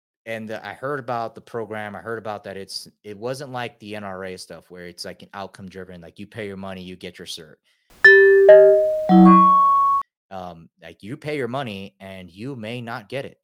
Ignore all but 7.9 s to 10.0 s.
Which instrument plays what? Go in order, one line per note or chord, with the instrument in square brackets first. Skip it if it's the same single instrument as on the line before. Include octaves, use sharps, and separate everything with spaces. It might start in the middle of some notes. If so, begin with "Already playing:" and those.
[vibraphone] G4 [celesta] A6
[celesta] D#5
[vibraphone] F#3 E4
C#6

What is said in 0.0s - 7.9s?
and the, I heard about the program. I heard about that. It's it wasn't like the NRA stuff where it's like an outcome driven, like you pay your money, you get your cert.